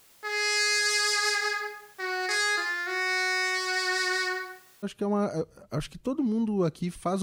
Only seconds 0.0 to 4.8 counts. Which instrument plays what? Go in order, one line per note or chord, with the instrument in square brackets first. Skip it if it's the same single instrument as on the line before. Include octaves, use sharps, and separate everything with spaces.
[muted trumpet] G#4
F#4
G#4
F4
F#4